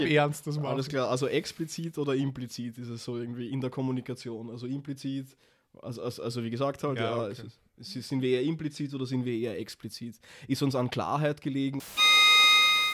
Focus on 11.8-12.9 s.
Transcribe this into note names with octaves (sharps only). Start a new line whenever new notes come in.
D#6 C7